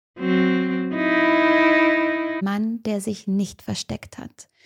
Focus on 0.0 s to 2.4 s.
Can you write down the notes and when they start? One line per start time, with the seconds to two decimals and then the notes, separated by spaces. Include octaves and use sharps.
0.20 F#3 C4
0.95 D#4 E4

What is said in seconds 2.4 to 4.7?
Mann, der sich nicht versteckt hat.